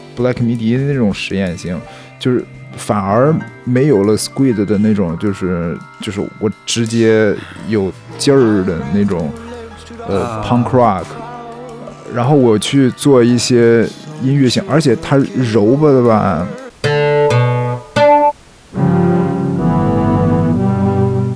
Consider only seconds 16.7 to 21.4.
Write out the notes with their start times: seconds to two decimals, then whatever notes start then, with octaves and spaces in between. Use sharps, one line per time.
16.84 D3
17.30 B2
17.96 D4
18.75 G2 C#3 F3 G3
19.58 G1 A2 E3 B3
20.57 G2 B2 G3